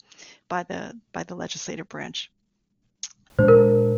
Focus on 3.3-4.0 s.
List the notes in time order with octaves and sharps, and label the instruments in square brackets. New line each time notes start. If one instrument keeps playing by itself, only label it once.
[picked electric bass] A#2 G#3 D4 [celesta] C5
[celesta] A#4